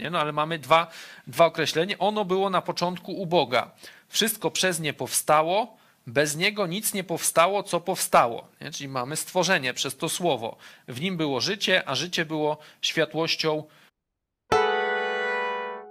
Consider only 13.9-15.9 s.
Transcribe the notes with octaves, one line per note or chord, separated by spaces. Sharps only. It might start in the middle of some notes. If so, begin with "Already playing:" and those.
G3 A3 G#4 A4 B4 F#5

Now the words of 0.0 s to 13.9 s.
Nie? No ale mamy dwa, dwa określenia. Ono było na początku u Boga. Wszystko przez nie powstało, bez niego nic nie powstało, co powstało. Nie? Czyli mamy stworzenie przez to słowo. W nim było życie, a życie było światłością